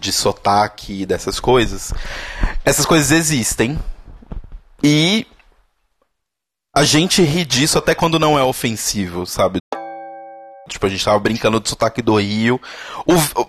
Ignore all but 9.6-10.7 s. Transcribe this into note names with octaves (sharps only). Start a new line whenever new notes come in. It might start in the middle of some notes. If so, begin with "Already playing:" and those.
E3 C#5 G5